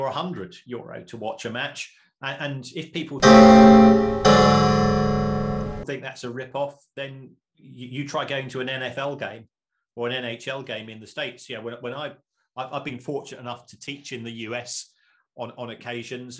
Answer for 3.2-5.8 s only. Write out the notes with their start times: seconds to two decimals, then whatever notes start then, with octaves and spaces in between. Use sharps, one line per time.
3.23 A2 C#3 C4 G4 D#5
4.25 G#2 D3 F#3 D4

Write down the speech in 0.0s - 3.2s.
or 100 euro to watch a match. And if people